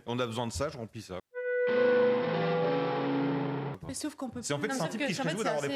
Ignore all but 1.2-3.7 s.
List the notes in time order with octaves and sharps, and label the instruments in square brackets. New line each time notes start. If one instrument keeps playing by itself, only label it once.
[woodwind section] B4
[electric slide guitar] B2 A3 [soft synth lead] C5
[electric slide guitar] A#2 A3 [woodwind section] E3
[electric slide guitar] G4 B4 F5 [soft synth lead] D5
[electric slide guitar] C#3 F3 A4 [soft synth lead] C#4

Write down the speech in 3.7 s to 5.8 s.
quoi. Mais sauf qu'on peut C'est en fait, c'est un type qui se d'avoir des assez,